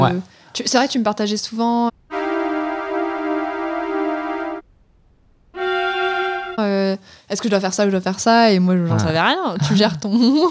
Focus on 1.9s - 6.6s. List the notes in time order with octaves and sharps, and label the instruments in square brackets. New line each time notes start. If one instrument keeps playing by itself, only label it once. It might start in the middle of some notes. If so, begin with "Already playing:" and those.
[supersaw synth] D#4 E4 G4 F5
[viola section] F#4 F5 [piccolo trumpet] G5